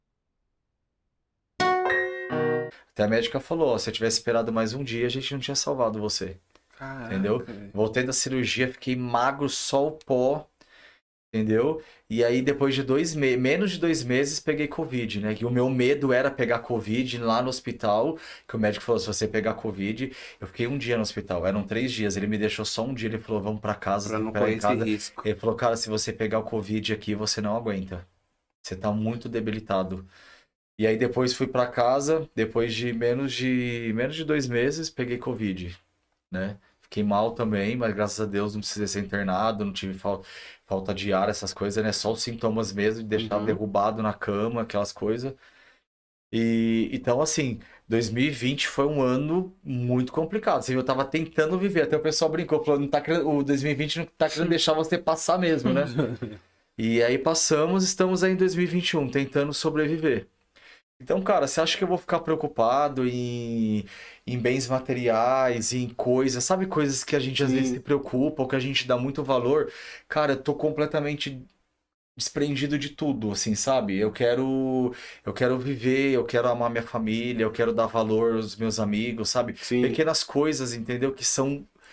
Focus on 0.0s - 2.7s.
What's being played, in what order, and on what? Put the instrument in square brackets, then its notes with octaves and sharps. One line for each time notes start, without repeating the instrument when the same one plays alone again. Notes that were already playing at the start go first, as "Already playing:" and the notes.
[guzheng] F#4
[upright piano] C5 A#6
B2 D#3